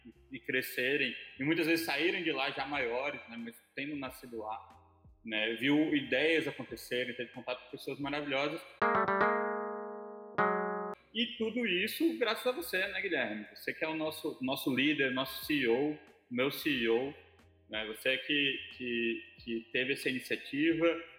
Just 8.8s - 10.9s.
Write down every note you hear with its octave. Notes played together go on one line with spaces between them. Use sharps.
G#3 A#3
G3 A3
G3 A3
G#3 A#3
F#3 G#3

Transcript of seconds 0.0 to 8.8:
e crescerem, e muitas vezes saírem de lá já maiores, né, mas tendo nascido lá né? Viu ideias acontecerem, teve contato com pessoas maravilhosas